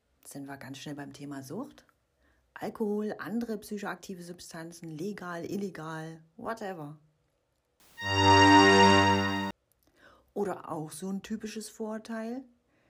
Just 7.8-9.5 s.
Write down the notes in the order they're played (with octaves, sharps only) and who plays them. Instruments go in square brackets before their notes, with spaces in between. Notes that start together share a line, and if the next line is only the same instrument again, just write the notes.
[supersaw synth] G2 A#5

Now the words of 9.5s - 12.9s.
Oder auch so ein typisches Vorurteil.